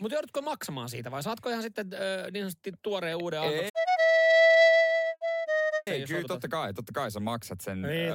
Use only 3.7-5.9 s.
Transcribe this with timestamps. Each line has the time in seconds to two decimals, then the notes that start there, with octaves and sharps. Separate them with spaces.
3.76 E5
3.86 F#5
3.98 E5
5.22 E5
5.47 D#5
5.72 D#5